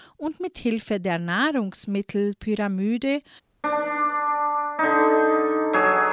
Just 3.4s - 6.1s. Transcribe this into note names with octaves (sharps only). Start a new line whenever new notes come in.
D4
D3 D#4
F#3 G#4